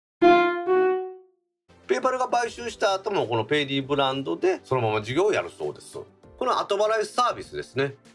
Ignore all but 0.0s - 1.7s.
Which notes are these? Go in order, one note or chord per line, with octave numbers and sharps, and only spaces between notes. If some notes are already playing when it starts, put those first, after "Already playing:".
F4
F#4